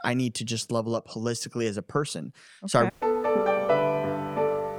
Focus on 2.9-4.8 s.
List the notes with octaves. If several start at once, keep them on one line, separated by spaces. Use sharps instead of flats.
B3 A4
A4 D5
G3
D5 G5
D3 B4 E5
G2
G3 A4 D5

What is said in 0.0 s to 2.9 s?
I need to just level up holistically as a person. Okay. So I